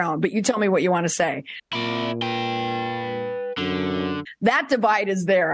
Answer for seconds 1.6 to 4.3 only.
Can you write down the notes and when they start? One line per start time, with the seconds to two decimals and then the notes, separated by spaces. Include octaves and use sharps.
1.73 A#2 E4 D5
2.22 B4 G5
3.58 F#2 D3